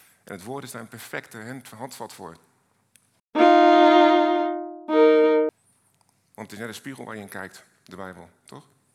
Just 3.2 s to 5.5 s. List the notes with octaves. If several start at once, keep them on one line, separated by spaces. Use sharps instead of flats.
D#4 F4
D#4 A#4